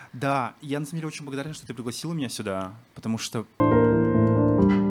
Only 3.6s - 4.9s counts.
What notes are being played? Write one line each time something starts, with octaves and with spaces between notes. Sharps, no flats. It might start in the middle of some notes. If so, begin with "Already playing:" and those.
Already playing: A2 E3 D4 C5
A#3 A#4
E3
A2
D4
G3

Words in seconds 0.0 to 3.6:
Да, я на самом деле очень благодарен, что ты пригласила меня сюда, потому что